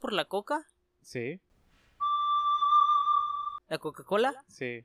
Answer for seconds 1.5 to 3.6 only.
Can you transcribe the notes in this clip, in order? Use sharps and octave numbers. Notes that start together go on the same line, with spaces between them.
D6